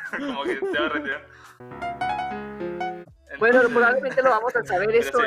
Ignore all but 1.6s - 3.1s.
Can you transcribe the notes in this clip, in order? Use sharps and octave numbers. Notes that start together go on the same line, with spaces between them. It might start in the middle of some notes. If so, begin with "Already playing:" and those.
Already playing: B2
C#2
F5
C#2 F#5
G#5
F#5
G#3
F3
F#5